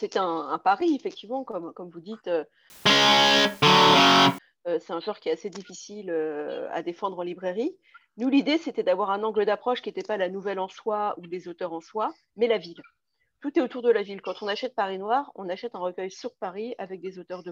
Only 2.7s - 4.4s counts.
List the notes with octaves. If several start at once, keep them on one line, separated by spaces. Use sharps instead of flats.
G#3 C#4
D3 F#3
C#3 F#3